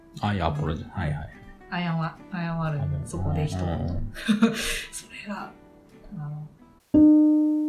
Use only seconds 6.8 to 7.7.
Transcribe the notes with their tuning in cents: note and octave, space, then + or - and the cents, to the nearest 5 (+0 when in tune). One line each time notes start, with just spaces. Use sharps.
D#4 -40